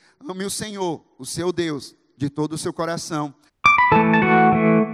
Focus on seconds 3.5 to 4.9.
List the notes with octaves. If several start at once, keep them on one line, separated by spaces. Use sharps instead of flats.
D6
B5
E3 A3 A4 A5
A5
E3 A3 F#4 F#5
E3 A3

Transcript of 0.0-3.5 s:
Ame o Senhor, o seu Deus, de todo o seu coração,